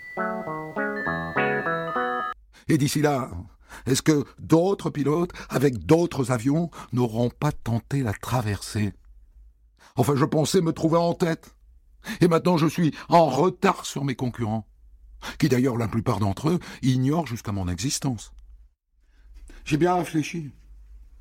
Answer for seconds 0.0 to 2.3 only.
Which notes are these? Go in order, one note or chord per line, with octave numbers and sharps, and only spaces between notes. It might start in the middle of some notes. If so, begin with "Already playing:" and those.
Already playing: B6
F#3 A3
D#3
G#3 C#4
A6
E2 G#6
C#3 G#3 B3 F#4
E3 G#6
D#6
B3 F#4 E6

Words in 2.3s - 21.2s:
Et d'ici là, est-ce que d'autres pilotes, avec d'autres avions, n'auront pas tenté la traversée? Enfin, je pensais me trouver en tête. Et maintenant, je suis en retard sur mes concurrents, qui d'ailleurs, la plupart d'entre eux, ignorent jusqu'à mon existence. J'ai bien réfléchi.